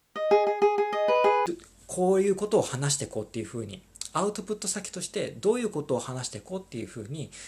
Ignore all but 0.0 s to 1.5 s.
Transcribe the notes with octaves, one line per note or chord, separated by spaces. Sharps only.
D#5
G#4
G#4
G#4
G#4
D#5
B4
G#4